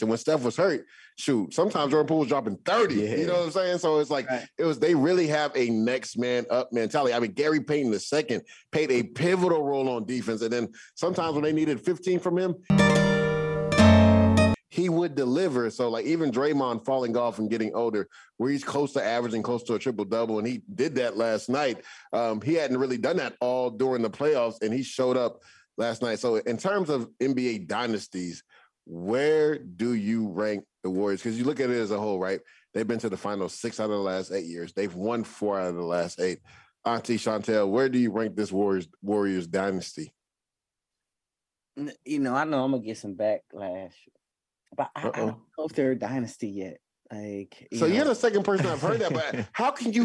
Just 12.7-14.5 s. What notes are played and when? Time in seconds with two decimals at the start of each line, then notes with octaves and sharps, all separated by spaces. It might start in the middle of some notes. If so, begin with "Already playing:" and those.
Already playing: G2 D#3 G3
12.78 A#4 D5
12.90 C5
12.95 A#4 D5
13.72 D5
13.78 F#2 F#3 A3 C5 D#5
14.37 D#5